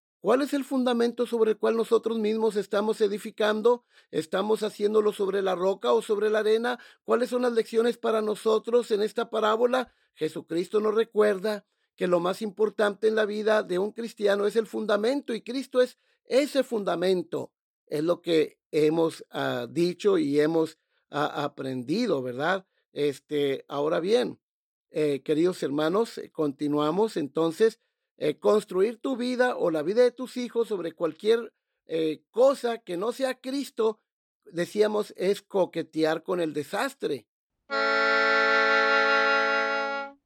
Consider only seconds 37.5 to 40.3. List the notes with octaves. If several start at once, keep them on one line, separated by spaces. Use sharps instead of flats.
A3 C#4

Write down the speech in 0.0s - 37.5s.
¿cuál es el fundamento sobre el cual nosotros mismos estamos edificando? ¿Estamos haciéndolo sobre la roca o sobre la arena? ¿Cuáles son las lecciones para nosotros en esta parábola? Jesucristo nos recuerda que lo más importante en la vida de un cristiano es el fundamento y Cristo es ese fundamento. Es lo que hemos ah, dicho y hemos ha aprendido, ¿verdad? Este, ahora bien, eh, queridos hermanos, eh, continuamos entonces. eh, construir tu vida o la vida de tus hijos sobre cualquier cosa que no sea Cristo, decíamos, es coquetear con el desastre.